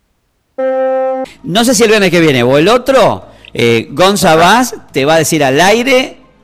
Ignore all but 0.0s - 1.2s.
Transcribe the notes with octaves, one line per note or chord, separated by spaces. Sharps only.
C4